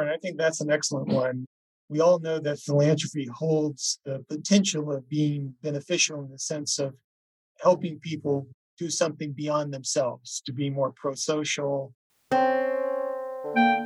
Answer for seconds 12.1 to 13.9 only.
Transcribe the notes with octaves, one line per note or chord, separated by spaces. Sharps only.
C4 C#4
D3
A#3 G5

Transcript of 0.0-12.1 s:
And I think that's an excellent one. We all know that philanthropy holds the potential of being beneficial in the sense of helping people do something beyond themselves, to be more pro social,